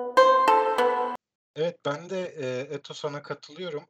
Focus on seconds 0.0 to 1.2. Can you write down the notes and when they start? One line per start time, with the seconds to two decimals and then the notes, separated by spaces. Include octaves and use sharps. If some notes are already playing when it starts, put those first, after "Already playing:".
Already playing: B3
0.17 C5
0.48 A4
0.78 B3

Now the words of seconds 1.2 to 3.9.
Evet ben de e, Eto sana katılıyorum.